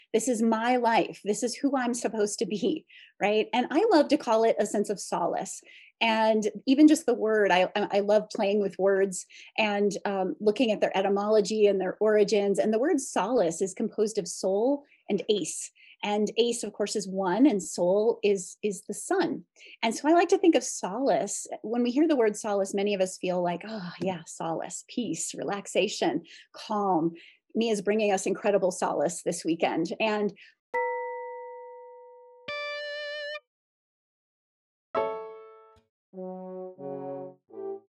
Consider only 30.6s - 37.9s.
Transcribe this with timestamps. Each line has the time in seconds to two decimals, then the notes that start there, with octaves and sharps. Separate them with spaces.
30.74 B4 A#5 B6
32.49 D5
34.95 A4 C#5 E5
36.14 F#3
36.78 C#3 F#3
37.50 A2 G4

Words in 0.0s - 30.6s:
This is my life. This is who I'm supposed to be. Right. And I love to call it a sense of solace and even just the word i, I love playing with words and um, looking at their etymology and their origins and the word solace is composed of soul and ace and ace of course is one and soul is is the sun and so i like to think of solace when we hear the word solace many of us feel like oh yeah solace peace relaxation calm Mia is bringing us incredible solace this weekend and